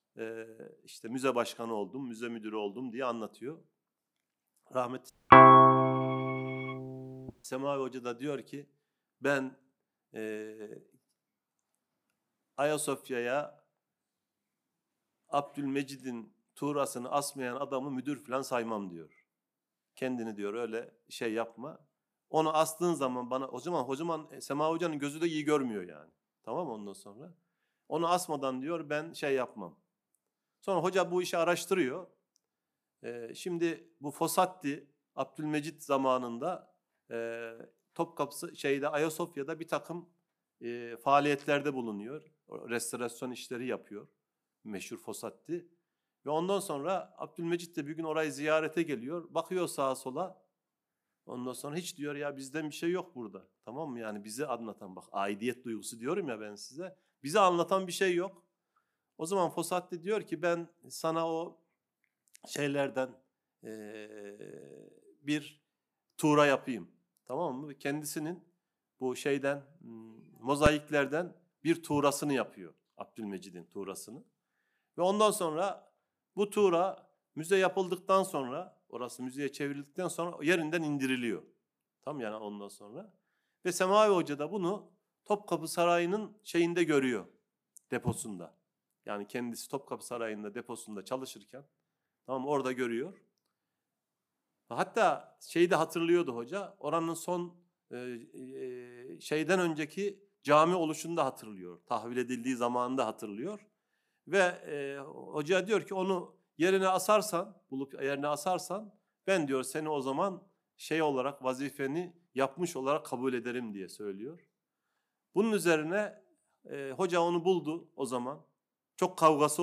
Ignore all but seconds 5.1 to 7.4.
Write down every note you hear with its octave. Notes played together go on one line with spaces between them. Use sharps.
C3 E4 C#6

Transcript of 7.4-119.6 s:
Semavi Hoca da diyor ki ben e, Ayasofya'ya Abdülmecid'in tuğrasını asmayan adamı müdür falan saymam diyor. Kendini diyor öyle şey yapma. Onu astığın zaman bana o zaman hocam e, Sema Hoca'nın gözü de iyi görmüyor yani. Tamam ondan sonra? Onu asmadan diyor ben şey yapmam. Sonra hoca bu işi araştırıyor. Ee, şimdi bu Fosatti Abdülmecit zamanında e, Topkapı şeyde Ayasofya'da bir takım e, faaliyetlerde bulunuyor. Restorasyon işleri yapıyor. Meşhur Fosatti. Ve ondan sonra Abdülmecit de bir gün orayı ziyarete geliyor. Bakıyor sağa sola. Ondan sonra hiç diyor ya bizden bir şey yok burada. Tamam mı? Yani bize anlatan bak aidiyet duygusu diyorum ya ben size. Bize anlatan bir şey yok. O zaman Fosatti diyor ki ben sana o şeylerden ee, bir tuğra yapayım. Tamam mı? Kendisinin bu şeyden hmm, mozaiklerden bir tuğrasını yapıyor. Abdülmecid'in tuğrasını. Ve ondan sonra bu tuğra müze yapıldıktan sonra, orası müzeye çevrildikten sonra yerinden indiriliyor. Tam yani ondan sonra. Ve Semavi Hoca da bunu Topkapı Sarayı'nın şeyinde görüyor, deposunda. Yani kendisi Topkapı Sarayı'nda deposunda çalışırken, tamam orada görüyor. Hatta şeyi de hatırlıyordu hoca, oranın son e, e, şeyden önceki cami oluşunu da hatırlıyor. Tahvil edildiği zamanında hatırlıyor. Ve e, hoca diyor ki onu yerine asarsan, bulup yerine asarsan ben diyor seni o zaman şey olarak vazifeni yapmış olarak kabul ederim diye söylüyor. Bunun üzerine e, hoca onu buldu o zaman. Çok kavgası